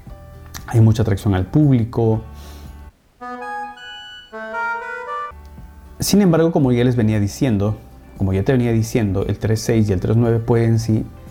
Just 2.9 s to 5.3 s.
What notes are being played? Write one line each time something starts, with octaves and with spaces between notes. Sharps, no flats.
B3
G#5
F#6
A3
A#4
B4
D5